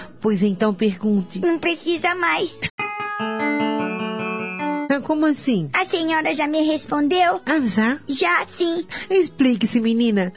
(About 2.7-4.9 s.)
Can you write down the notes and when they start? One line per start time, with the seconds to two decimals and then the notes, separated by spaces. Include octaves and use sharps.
2.79 G#4
3.00 G#4
3.20 A3
3.40 D4
3.60 A3
3.79 F#3
3.99 A3
4.19 F#3
4.39 F#3
4.59 D4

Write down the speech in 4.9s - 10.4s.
Como assim? A senhora já me respondeu? Ah, já? Já sim. Explique-se, menina.